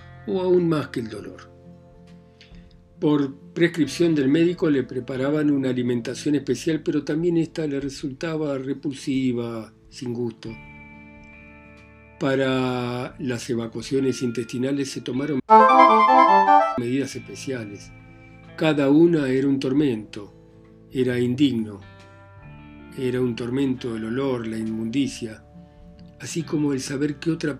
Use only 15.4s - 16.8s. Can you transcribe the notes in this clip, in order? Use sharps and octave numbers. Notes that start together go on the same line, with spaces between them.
A3 A4
C5
C4 E4 D6
C6
A3 D6
C6
C4 E4 A5
C6
G3 A5
D4 G5
E5